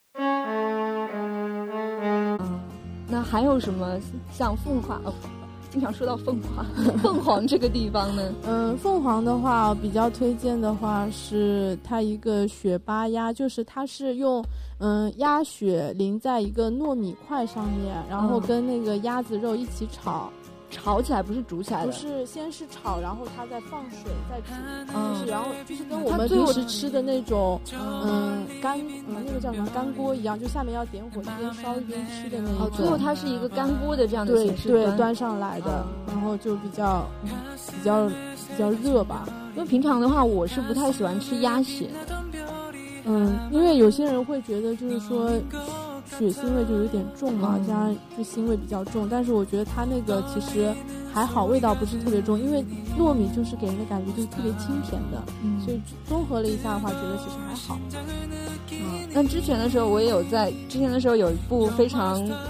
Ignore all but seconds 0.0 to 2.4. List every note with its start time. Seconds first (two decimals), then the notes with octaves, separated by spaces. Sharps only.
0.16 C#4
0.48 A3
1.09 G#3
1.70 A3
2.01 G#3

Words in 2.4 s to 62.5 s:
嗯，那还有什么像凤凰？哦，经常说到凤凰，凤凰这个地方呢？嗯，凤凰的话，比较推荐的话是它一个雪巴鸭，就是它是用嗯鸭血淋在一个糯米块上面，然后嗯跟那个鸭子肉一起炒。炒起来不是煮起来的，不是，先是炒，然后它再放水，再煮，嗯就是然后就是跟我们平时吃的那种，嗯，干，嗯，那个叫什么干锅一样，就下面要点火，一边烧一边吃的那一种。哦，最后它是一个干锅的这样的形式对端上来的，嗯然后就比较比较比较热吧。因为平常的话，我是不太喜欢吃鸭血的。嗯，因为有些人会觉得就是说血腥味就有点重嘛，嗯加上就腥味比较重，但是我觉得它那个其实还好，味道不是特别重，因为糯米就是给人的感觉就是特别清甜的，嗯所以综合了一下的话，觉得其实还好。嗯，那之前的时候，我也有在之前的时候有一部非常